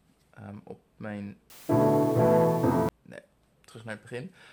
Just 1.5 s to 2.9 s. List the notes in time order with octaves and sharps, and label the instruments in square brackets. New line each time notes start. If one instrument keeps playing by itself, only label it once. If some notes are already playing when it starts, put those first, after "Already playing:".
[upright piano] B2 A3 E4 [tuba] D3
[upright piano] B2 A3 E4 [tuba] E3
[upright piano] F2 C3 E3 A3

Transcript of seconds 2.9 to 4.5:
Nee, terug naar het begin.